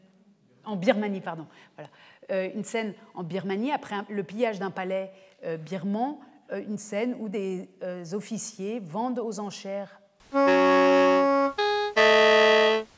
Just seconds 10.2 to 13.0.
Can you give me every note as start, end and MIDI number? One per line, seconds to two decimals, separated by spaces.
10.34 11.46 61
10.47 11.19 54
11.58 11.88 68
11.97 12.77 57
11.97 12.67 75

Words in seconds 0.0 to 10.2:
en Birmanie, pardon, voilà, euh, une scène en Birmanie après le pillage d'un palais birman, une scène où des officiers vendent aux enchères